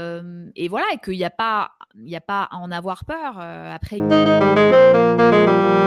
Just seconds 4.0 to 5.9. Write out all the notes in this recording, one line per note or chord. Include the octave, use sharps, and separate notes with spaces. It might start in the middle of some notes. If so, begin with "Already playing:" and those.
Already playing: G#2 D#3
D#4
D#4
G3
G#3
A#2 F3 C4
A#3
A#3
G#3
G3
A#2 F3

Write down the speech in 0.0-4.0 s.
Et, voilà, et qu'il n'y a pas, il a pas à en avoir peur. après,